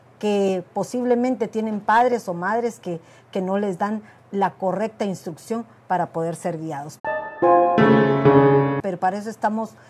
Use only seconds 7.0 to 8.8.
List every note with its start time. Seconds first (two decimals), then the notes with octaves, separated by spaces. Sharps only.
7.05 D#5 A5
7.42 F4 C5 G#5
7.78 C#3 A3
8.25 C#3 D4 G#4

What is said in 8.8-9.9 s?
Pero para eso estamos